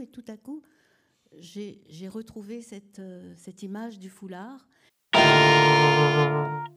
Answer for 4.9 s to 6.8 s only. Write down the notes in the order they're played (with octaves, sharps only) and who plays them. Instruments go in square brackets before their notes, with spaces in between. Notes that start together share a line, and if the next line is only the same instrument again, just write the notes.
[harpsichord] D#2 A2 [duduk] D3 [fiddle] F4 [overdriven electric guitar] A#4